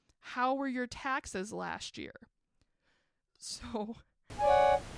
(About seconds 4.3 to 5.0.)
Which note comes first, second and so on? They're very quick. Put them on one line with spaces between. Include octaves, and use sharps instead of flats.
G#5 D5 C#5 F#5